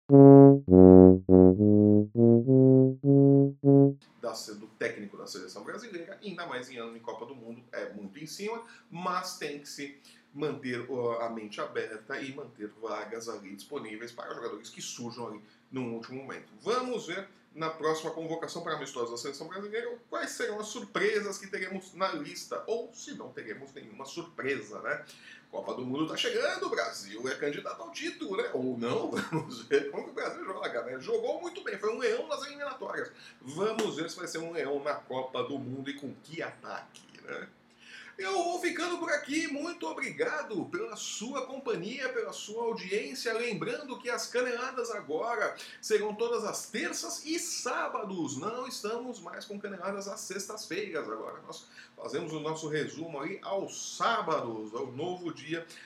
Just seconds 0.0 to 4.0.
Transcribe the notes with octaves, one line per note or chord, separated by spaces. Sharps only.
C#3
F#2
F#2
G#2
A#2
C3
C#3
C#3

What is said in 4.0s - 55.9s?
da, do técnico da seleção brasileira, ainda mais em ano de Copa do Mundo, é muito em cima, mas tem que se manter a mente aberta e manter vagas ali disponíveis para jogadores que surjam ali no último momento. Vamos ver na próxima convocação para amistosos da seleção brasileira quais serão as surpresas que teremos na lista, ou se não teremos nenhuma surpresa, né? Copa do Mundo está chegando, o Brasil é candidato ao título, né? Ou não, vamos ver como o Brasil joga, né? Jogou muito bem, foi um leão nas eliminatórias. Vamos ver se vai ser um leão na Copa do Mundo e com que ataque, né? Eu vou ficando por aqui. Muito obrigado pela sua companhia, pela sua audiência. Lembrando que as caneladas agora serão todas as terças e sábados. Não estamos mais com caneladas às sextas-feiras agora. Nós fazemos o nosso resumo aí aos sábados, ao novo dia